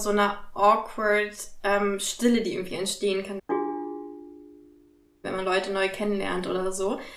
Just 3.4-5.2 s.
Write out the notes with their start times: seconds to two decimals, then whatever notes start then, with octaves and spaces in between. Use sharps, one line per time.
3.49 D4 F4 F#4 G#4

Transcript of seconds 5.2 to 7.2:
wenn man Leute neu kennenlernt oder so.